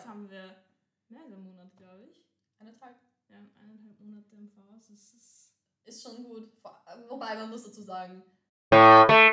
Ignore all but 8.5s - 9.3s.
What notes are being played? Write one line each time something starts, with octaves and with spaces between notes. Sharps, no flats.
A2
A3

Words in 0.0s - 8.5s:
ja. haben wir mehr als einen Monat, glaube ich. Eineinhalb. Ja, eineinhalb Monate im Voraus. Das ist, ist schon gut. Wobei man muss dazu sagen,